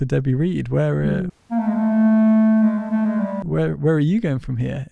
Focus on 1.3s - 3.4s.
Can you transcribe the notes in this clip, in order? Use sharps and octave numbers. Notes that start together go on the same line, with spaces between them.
A#3
A3
G#3
A3
G#3
A3
A3
G#3
G3